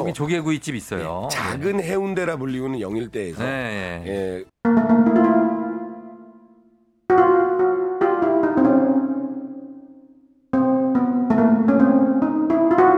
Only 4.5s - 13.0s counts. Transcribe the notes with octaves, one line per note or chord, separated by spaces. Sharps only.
A#3
A3
A#3
E4
F4
E4
F#4
F4
F#4
F4 G4
E4
D#4
C4
C#4
C4
B3
A3
A#3
C#4
C4
D#4
E4
F4
F#4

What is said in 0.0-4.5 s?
거기 조개구이집 있어요. 예, 작은 해운대라 불리우는 영일대에서 네, 예. 예,